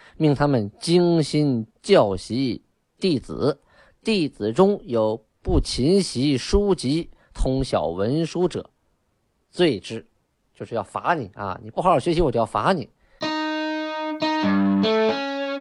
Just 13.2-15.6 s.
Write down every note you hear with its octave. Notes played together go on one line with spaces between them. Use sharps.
D#4
D#4
G2
A3
C#4